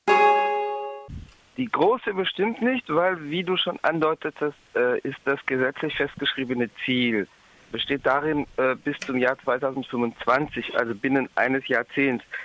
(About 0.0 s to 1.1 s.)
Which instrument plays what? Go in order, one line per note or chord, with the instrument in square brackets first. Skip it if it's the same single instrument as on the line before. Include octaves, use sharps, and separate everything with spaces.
[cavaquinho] G#4 C#5 D#6